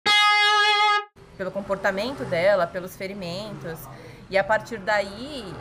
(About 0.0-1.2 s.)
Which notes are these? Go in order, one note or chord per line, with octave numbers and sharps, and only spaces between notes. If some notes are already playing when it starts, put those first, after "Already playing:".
G#4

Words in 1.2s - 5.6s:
pelo comportamento dela, pelos ferimentos. E a partir daí,